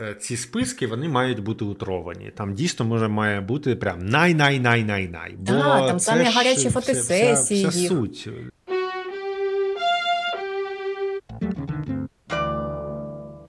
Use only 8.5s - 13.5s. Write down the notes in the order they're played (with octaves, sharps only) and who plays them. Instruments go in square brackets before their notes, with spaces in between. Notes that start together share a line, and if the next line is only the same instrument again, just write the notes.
[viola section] F#4
G4
F5
G4
[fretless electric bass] A1
D#2 F#3 G3 A3
D#1 D#2 C#3
E1 B1 D3 D#3
D2 G2 C4
[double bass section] D2 [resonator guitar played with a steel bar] G2 E3 D5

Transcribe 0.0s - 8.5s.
е, Ці списки вони мають бути утровані. Там дійсно може має бути прям най-най-най-най-най. Бо Да, там це самі ж- гарячі це фотосесії Вся, вся суть.